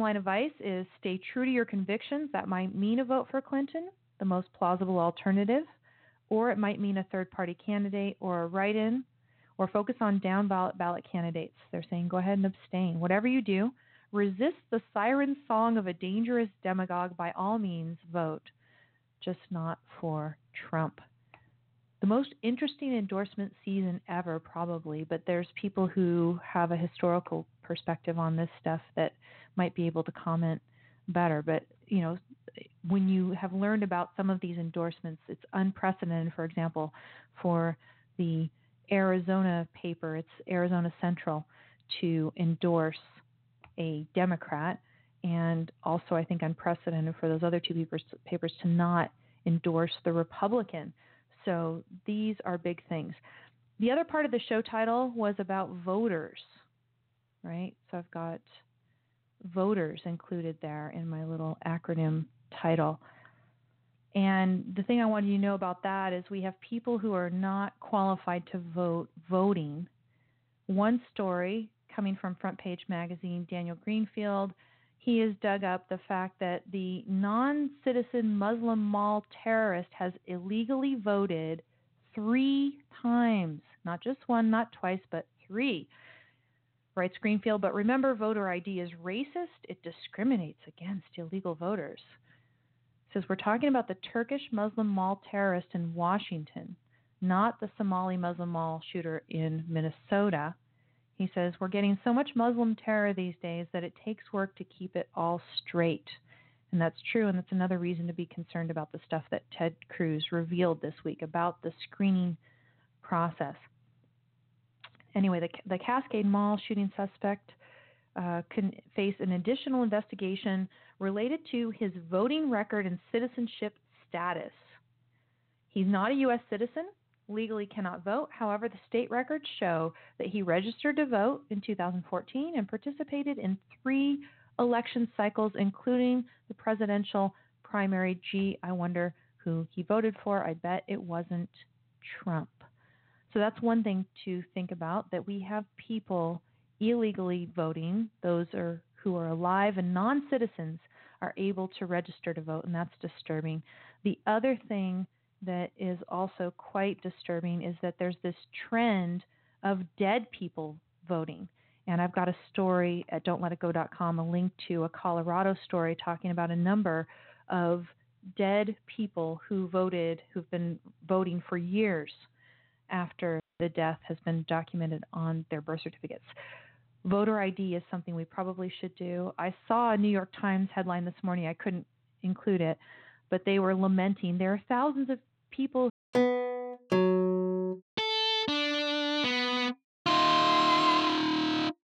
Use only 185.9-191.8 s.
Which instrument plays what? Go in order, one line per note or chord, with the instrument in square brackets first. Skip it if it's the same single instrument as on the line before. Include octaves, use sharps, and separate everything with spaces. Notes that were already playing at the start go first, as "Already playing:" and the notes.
[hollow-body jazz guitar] B3
F#3
[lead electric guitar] A4
D4
B3
[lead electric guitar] D#4 F4 [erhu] C6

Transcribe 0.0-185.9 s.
line advice is stay true to your convictions. That might mean a vote for Clinton, the most plausible alternative, or it might mean a third party candidate or a write in, or focus on down ballot ballot candidates. They're saying go ahead and abstain. Whatever you do, resist the siren song of a dangerous demagogue. By all means, vote, just not for Trump the most interesting endorsement season ever, probably, but there's people who have a historical perspective on this stuff that might be able to comment better. But, you know, when you have learned about some of these endorsements, it's unprecedented, for example, for the Arizona paper, it's Arizona Central, to endorse a Democrat, and also, I think, unprecedented for those other two papers, papers to not endorse the Republican. So these are big things. The other part of the show title was about voters, right? So I've got voters included there in my little acronym title. And the thing I wanted you to know about that is we have people who are not qualified to vote voting. One story coming from Front Page Magazine, Daniel Greenfield he has dug up the fact that the non citizen Muslim mall terrorist has illegally voted three times. Not just one, not twice, but three. Writes Greenfield, but remember, voter ID is racist. It discriminates against illegal voters. Says we're talking about the Turkish Muslim mall terrorist in Washington, not the Somali Muslim mall shooter in Minnesota. He says, We're getting so much Muslim terror these days that it takes work to keep it all straight. And that's true, and that's another reason to be concerned about the stuff that Ted Cruz revealed this week about the screening process. Anyway, the, the Cascade Mall shooting suspect uh, can face an additional investigation related to his voting record and citizenship status. He's not a U.S. citizen, legally cannot vote. However, the state records show that he registered to vote in 2014 and participated in three election cycles, including the presidential primary. Gee, I wonder who he voted for. I bet it wasn't Trump. So that's one thing to think about that we have people illegally voting, those are who are alive and non-citizens are able to register to vote and that's disturbing. The other thing that is also quite disturbing is that there's this trend of dead people voting. And I've got a story at don'tletitgo.com, a link to a Colorado story talking about a number of dead people who voted, who've been voting for years after the death has been documented on their birth certificates. Voter ID is something we probably should do. I saw a New York Times headline this morning. I couldn't include it, but they were lamenting there are thousands of people